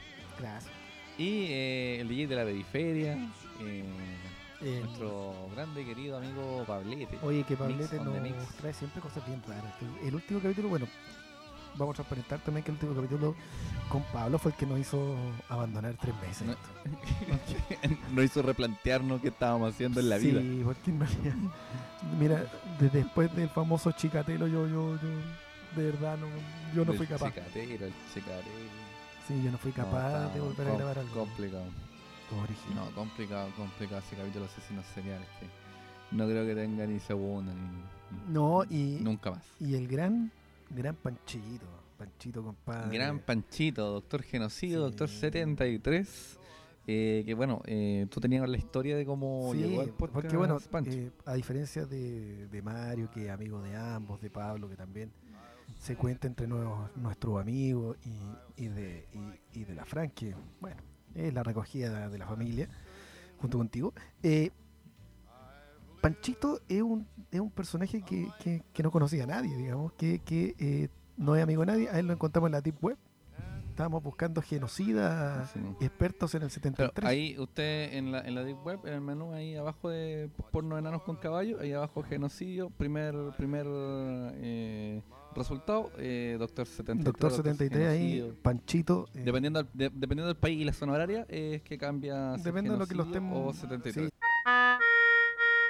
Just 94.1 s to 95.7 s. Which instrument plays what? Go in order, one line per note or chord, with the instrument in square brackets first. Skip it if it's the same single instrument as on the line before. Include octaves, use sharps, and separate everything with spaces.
[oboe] A#5
B3
A#4
A#4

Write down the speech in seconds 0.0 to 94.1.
gracias. Y eh, el DJ de la periferia, eh, El- nuestro grande y querido amigo Pablete. Oye, que Pablete nos trae siempre cosas bien raras. El, último capítulo, bueno, vamos a transparentar también que el último capítulo con Pablo fue el que nos hizo abandonar tres meses. No, no hizo replantearnos qué estábamos haciendo en la vida. Sí, porque en realidad, mira, de- después del famoso chicatelo, yo, yo, yo, de verdad, no, yo no El fui capaz. Chicatero, el chicatero. Sí, yo no fui capaz de volver a grabar algo Complicado. original. No, complicado, complicado ese capítulo de asesinos seriales que no creo que tenga ni segunda ni No, y, nunca más. y el gran, gran Panchito, Panchito compadre. Gran Panchito, Doctor Genocidio, Sí. Doctor 73. Eh, que bueno, eh, tú tenías la historia de cómo Sí, llegó al podcast porque bueno, eh, a diferencia de, de Mario, que es amigo de ambos, de Pablo, que también se cuenta entre nuevos- nuestros amigos y, y de, y, y de la Fran, que bueno, es la recogida de la familia, junto contigo. Eh, Panchito es un, es un personaje que, que- que no conocía a nadie, digamos, que, que eh, no es amigo de nadie, a él lo encontramos en la Deep Web. Estábamos buscando genocidas Sí. expertos en el Claro, 73. ahí usted en la, en la Deep Web, en el menú ahí abajo de porno enanos con caballo, ahí abajo genocidio, primer primer eh, resultado, eh, Doctor 73. Doctor 73 ahí. Panchito. eh, Dependiendo, del- de- dependiendo del país y la zona horaria, es que cambia. Depende de lo que lo estén genocidio O 73.